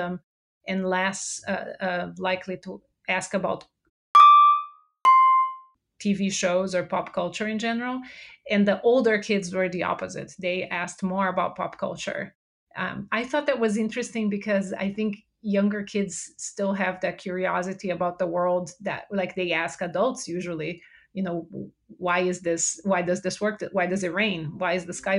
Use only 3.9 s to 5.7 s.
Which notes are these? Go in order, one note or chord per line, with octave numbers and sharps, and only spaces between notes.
D6
D#6
C6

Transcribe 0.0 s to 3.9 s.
them, and less uh, uh, likely to ask about